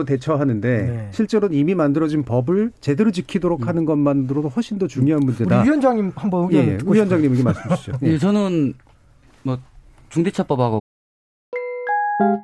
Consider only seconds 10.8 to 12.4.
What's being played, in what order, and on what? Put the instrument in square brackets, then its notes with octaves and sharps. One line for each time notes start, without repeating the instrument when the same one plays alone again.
[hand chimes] B4 C7
G#5 G#6
[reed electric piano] G#3 G4 F5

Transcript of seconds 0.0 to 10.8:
대처하는데 네. 실제로는 이미 만들어진 법을 제대로 지키도록 음. 하는 것만으로도 훨씬 더 중요한 문제다. 우리 위원장님 한번 의견 예, 위원장님 의견 말씀 주시죠. 예, 저는 뭐 중대처법하고